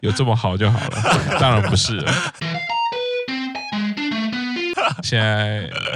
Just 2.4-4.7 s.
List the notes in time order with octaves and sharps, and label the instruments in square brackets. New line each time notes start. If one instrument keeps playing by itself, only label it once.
[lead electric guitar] E3
F5
A#5
B4
C4
G#5
G#3
D4
A3
B3
F4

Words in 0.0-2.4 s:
有这么好就好了？当然不是了，